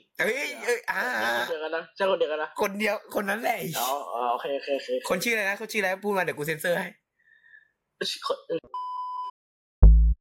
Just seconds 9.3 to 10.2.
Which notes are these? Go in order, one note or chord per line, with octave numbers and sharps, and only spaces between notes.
A1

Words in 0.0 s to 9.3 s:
เอ้ยเอ้ยอ่าใช่คนเดียวกันนะใช่คนเดียวกันนะคนเดียวคนนั้นแหละอ๋ออ๋อโอเคโอเคโอเคคนชื่ออะไรนะคนชื่ออะไรพูดมาเดี๋ยวกูเซ็นเซอร์ให้คนเออ